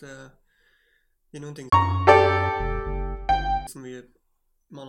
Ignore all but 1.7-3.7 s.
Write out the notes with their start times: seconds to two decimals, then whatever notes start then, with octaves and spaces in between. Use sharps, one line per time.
1.72 F#2 A#5 C#6
2.07 G4 A4 D5
2.59 E1
2.86 F#1
3.29 G1 G5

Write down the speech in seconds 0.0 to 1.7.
det, det är någonting